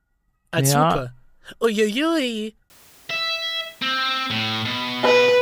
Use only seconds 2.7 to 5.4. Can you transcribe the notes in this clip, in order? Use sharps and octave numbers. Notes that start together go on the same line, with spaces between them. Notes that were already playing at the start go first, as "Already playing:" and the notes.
E5
C4
A2
B2
B4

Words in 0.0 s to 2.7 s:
als Ja. Hupe. Uiuiui.